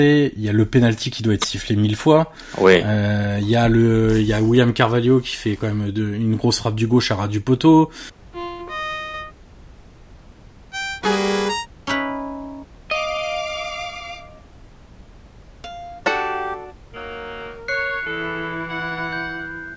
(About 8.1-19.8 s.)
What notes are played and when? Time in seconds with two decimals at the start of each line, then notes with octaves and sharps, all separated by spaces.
8.34 F4
8.69 D#5
10.74 G5
11.03 G3 A#3 F#4 G#4 B4
11.49 A#5
11.87 C#4 D#4 E4 B4
12.91 D#5 F5 D6
15.64 F5
16.06 D4 F#4 G4 A4 F#5
16.94 D#3 F#3 A#3 A#4
17.68 C#5 F#6 C7 C#7
18.07 E2 E3 E4 A4
18.68 F#5
19.12 G6